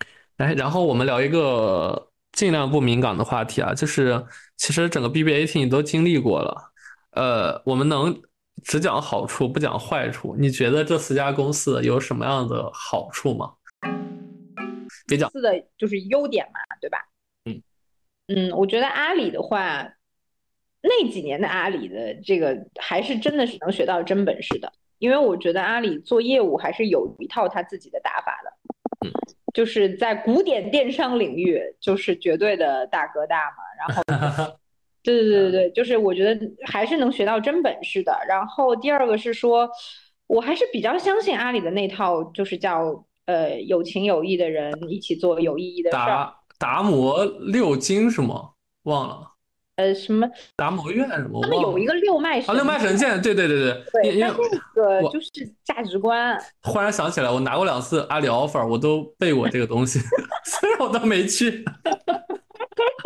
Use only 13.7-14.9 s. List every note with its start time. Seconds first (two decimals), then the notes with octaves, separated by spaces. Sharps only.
13.83 E3 F#3 G3 A#3 C4 G#4
14.57 G#3 B3 F#4 G4